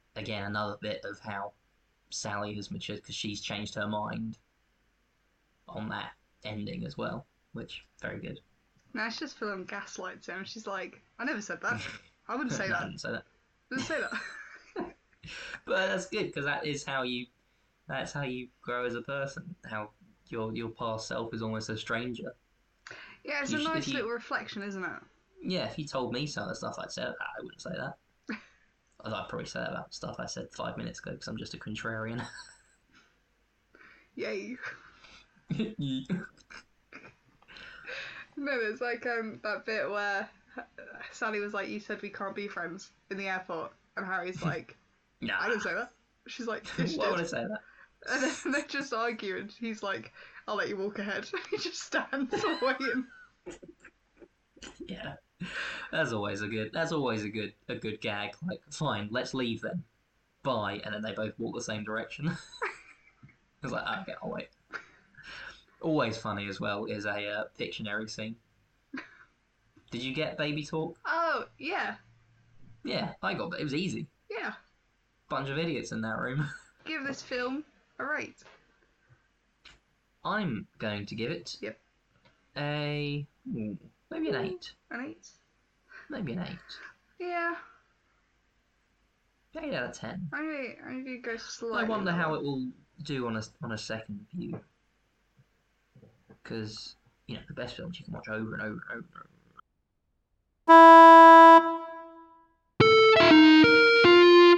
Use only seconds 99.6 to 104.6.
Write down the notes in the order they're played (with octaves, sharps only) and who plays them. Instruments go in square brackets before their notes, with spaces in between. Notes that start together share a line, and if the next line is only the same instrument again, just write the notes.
[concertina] E4
[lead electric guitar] A4
F4 E5
D#4
A#4
F4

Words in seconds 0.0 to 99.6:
again another bit of how Sally has matured because she's changed her mind on that ending as well, which very good. Now it's just film gaslights him. She's like, I never said that. I wouldn't say No, I that. didn't say that. I Didn't say that. but that's good because that is how you that's how you grow as a person how your your past self is almost a stranger Yeah, it's You a should- nice you- little reflection, isn't it? yeah if you told me some of the stuff i'd say i wouldn't say that i'd probably say that about stuff i said five minutes ago because i'm just a contrarian Yay. No, it's like um that bit where Sally was like, "You said we can't be friends" in the airport, and Harry's like, no "I didn't say that." She's like, yes, you why would i say that And then they just argue, and he's like, "I'll let you walk ahead." he just stands waiting. yeah that's always a good that's always a good a good gag. Like fine let's leave then. Bye. And then they both walk the same direction. It's like okay i'll wait. Always funny as well is a uh, Pictionary scene. Did you get baby talk? Oh yeah, yeah i got it It was easy. Yeah. bunch of idiots in that room. Give this film a rate. i'm going to give it Yep. a hmm, maybe an eight An eight. maybe an eight Yeah. eight out of ten gonna, I'm go slightly. I wonder how it will do on a on a second view. Because you know the best films you can watch over and over and over